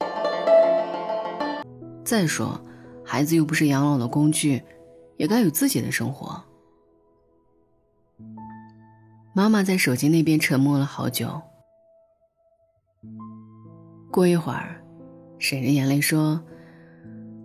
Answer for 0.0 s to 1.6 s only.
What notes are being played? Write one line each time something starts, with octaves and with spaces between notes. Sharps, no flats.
F3 D5
A3
D5
F3
C#4 E5
F3
A3
F3
A3
F3
D4 D5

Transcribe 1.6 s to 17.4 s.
再说，孩子又不是养老的工具，也该有自己的生活。妈妈在手机那边沉默了好久，过一会儿，忍着眼泪说。